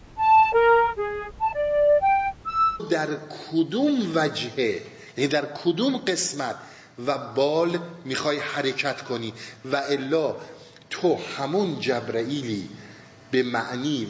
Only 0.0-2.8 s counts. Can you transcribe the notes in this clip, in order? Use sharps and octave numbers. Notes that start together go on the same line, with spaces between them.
A5
A#4
G#4
A5
D5
G5
E6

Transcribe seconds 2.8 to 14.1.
در کدوم وجهه یعنی در کدوم قسمت و بال می‌خوای حرکت کنی و الا تو همون جبرئیلی به معنی